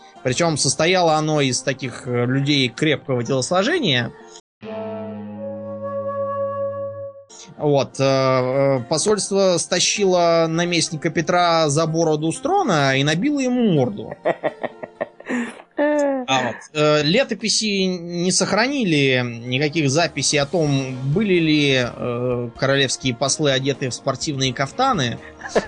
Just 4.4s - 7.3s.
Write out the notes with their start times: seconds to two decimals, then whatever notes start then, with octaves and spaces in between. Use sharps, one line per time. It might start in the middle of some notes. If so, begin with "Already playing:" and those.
4.62 G#2 A3
5.35 C#5